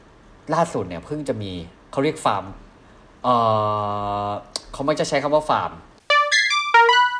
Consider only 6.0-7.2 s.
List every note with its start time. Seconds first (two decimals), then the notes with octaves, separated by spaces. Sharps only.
6.10 D5
6.32 G#6 A6 B6 C7
6.50 D6
6.74 A#4
6.89 B5 F#6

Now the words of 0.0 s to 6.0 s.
ล่าสุดเนี่ยเพิ่งจะมีเขาเรียกฟาร์มเออเขาไม่จะใช้คำว่าฟาร์ม